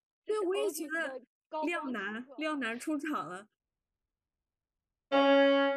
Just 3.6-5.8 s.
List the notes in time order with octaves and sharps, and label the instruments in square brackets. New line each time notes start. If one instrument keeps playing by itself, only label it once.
[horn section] C#4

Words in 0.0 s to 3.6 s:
对，我也觉得靓男靓男出场了。